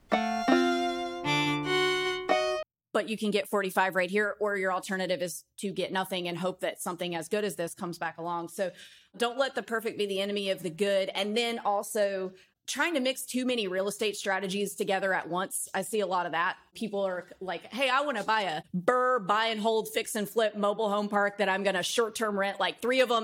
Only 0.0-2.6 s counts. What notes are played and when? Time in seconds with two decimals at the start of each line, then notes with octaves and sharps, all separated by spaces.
0.12 A3 F5 F#5
0.48 C4 F4
1.23 D3 D4 D6
1.66 F#4 F#5 C6
2.29 F#4 D#5 F#5